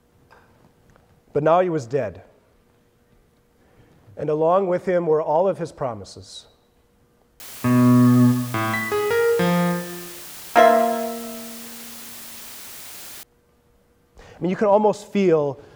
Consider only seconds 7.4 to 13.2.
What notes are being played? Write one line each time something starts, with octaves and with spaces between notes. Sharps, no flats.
B2
A2
B6
G#4
A#4
F3
A#3 F4 E5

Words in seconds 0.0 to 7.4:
But now he was dead. And along with him were all of his promises.